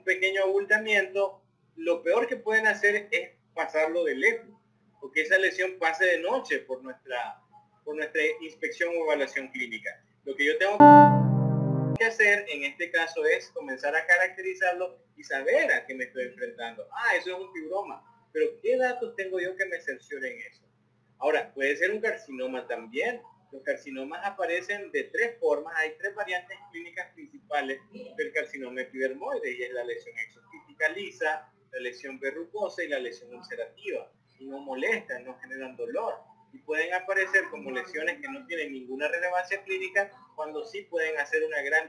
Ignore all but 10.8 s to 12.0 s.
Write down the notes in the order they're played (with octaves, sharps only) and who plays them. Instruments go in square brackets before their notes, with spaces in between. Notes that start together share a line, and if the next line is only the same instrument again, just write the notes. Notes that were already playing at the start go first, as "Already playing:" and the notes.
Already playing: [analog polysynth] C3 G3 [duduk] D4
[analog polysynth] D#3
C3
G3
C3
D#3